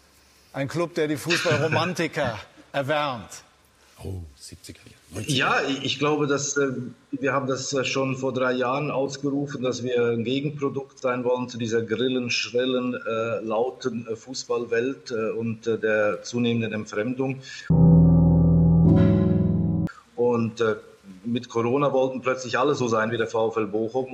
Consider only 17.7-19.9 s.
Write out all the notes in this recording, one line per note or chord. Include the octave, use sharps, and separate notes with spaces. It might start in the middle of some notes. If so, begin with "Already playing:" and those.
Already playing: E1 E2 C3 F#3
G#2 F#3 C#4 E4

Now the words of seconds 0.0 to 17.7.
Ein Club, der die Fußballromantiker erwärmt. Oh, 70er Jahre. Ja, ich glaube, dass äh, wir haben das äh, schon vor drei Jahren ausgerufen, dass wir ein Gegenprodukt sein wollen zu dieser grillen, schrillen, äh, lauten äh, Fußballwelt äh, und äh, der zunehmenden Entfremdung.